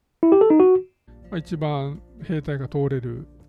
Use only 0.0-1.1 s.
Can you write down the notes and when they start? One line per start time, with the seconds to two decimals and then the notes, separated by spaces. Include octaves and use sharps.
0.23 E4
0.32 G4
0.41 A4
0.50 D#4
0.60 F#4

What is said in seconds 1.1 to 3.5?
まあ、一番兵隊が通れる、